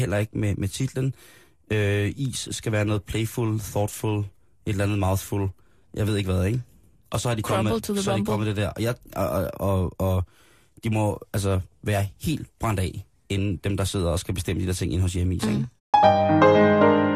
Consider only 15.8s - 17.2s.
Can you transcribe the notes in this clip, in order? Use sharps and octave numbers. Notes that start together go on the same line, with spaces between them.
G#5
G2 D#5 G5
D#3
G#4 C5
G#3
D4 A#4